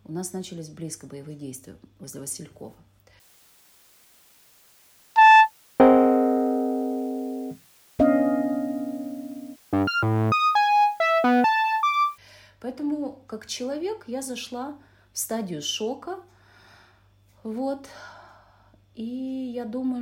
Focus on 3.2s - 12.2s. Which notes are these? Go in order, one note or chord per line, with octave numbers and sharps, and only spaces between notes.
A5
C4 G#4 A#4 D#5 F#5
B3 C#4 D4 D#5 F5
G2
F6
A2
D#6
G#5
E5
B3
A5
D6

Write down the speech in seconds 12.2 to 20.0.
Поэтому, как человек, я зашла в стадию шока. Вот. И я думаю,